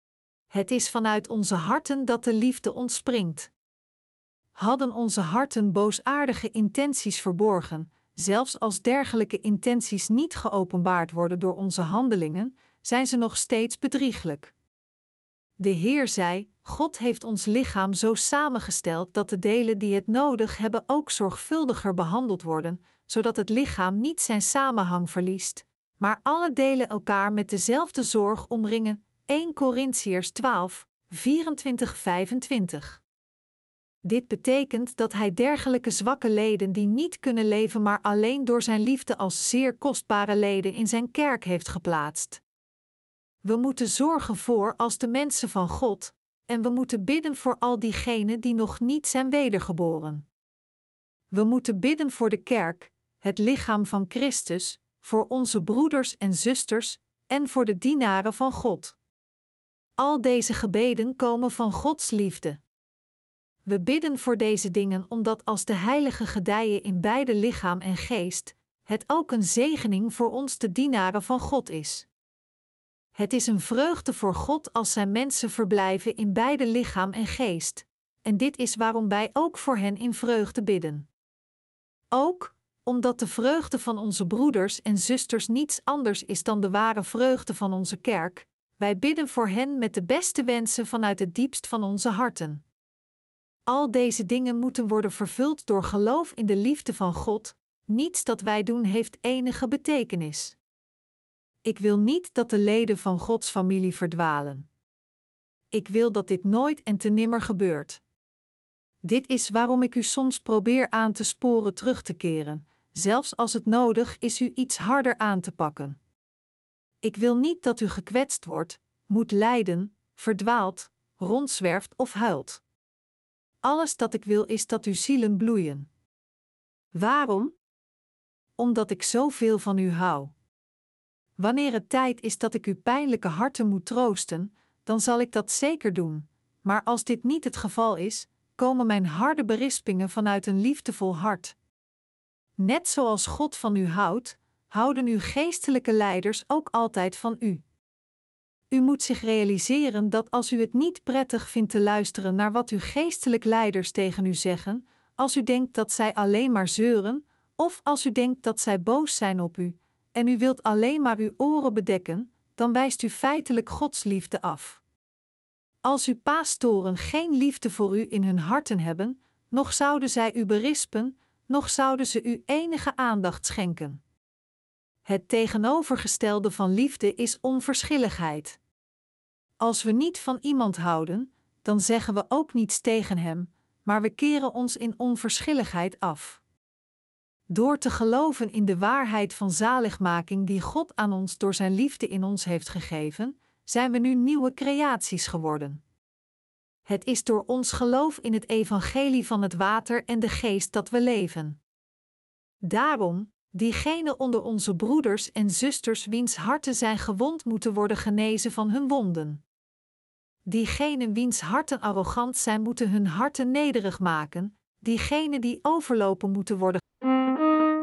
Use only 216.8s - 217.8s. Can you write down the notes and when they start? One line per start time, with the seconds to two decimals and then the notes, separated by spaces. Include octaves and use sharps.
217.03 C4
217.39 D#4